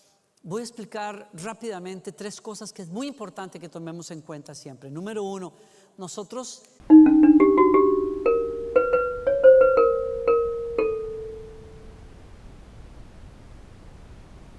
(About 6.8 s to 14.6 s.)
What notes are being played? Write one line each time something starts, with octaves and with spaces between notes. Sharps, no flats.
D#4
C#4
D4
G4
F#4
G4
A#4
B4
B4
C#5
C5
B4
A#4
A#4
A4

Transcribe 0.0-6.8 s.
voy a explicar rápidamente tres cosas que es muy importante que tomemos en cuenta siempre. Número uno, nosotros